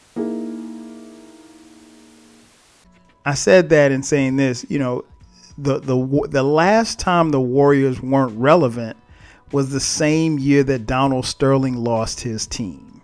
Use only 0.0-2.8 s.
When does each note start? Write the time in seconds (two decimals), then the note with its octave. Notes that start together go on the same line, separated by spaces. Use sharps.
0.16 A#3 D#4 E4 G#4